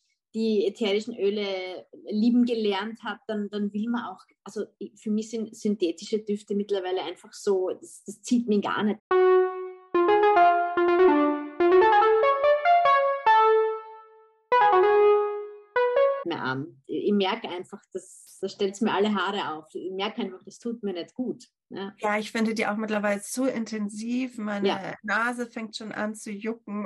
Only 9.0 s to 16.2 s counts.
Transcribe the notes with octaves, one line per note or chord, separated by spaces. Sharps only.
F#4
F4
G#4
G#4
F4
F4
F4
F#4
D4
F4
F#4
A4
G#4
A4
C#5
D5
F5
C#5
A4
B4
G#4
F#4
G#4
B4
C#5